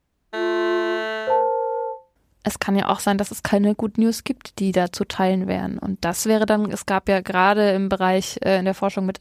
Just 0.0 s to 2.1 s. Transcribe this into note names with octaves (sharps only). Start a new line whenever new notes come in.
A3 F4
A#4 C5 A5